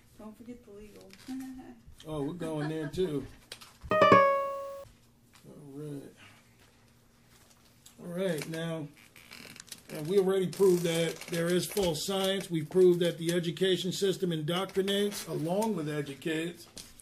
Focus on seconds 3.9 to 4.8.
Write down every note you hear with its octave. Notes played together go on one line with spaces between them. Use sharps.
D#5
D5
C#5